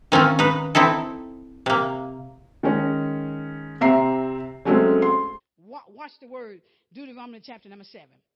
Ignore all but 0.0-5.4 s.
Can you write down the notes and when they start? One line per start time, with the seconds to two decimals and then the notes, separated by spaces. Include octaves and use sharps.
0.12 D#3 C4 C#4 F4
0.39 D#4 B4
0.75 C4 D#4 E4 A4
1.66 C3 A#3
2.63 D#3 G#3 C#4
3.81 C3 C4 E5 A#5 C7
4.65 F#3 G#3 A3 C4 C#4
5.02 C6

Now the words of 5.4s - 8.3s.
Watch the word, Deuteronomy chapter number 7.